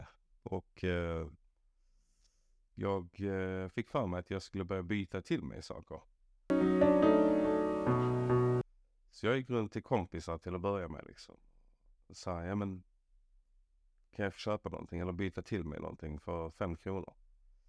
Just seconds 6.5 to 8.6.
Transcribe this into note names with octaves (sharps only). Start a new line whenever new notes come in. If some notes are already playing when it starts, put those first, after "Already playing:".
Already playing: F#3 C#4 D#4
F#3
D4
A3 D#4
A3
B2
B2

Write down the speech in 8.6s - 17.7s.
Så jag gick runt till kompisar till att börja med liksom. Och sa, ja men kan jag få köpa någonting eller byta till mig någonting för fem kronor?